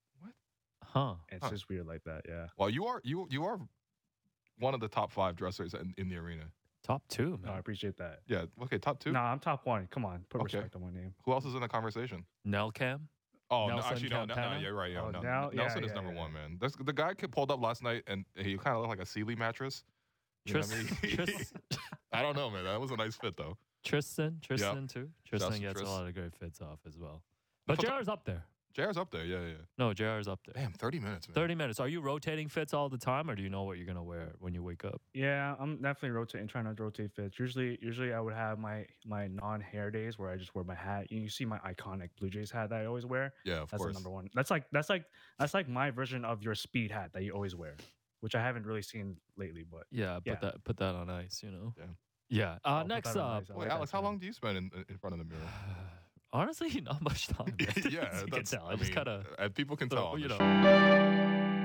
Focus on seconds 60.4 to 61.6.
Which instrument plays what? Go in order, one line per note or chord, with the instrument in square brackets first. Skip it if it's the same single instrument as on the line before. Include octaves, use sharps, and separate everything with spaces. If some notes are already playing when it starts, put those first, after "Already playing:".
Already playing: [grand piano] G2 E3 G3 D4
[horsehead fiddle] D5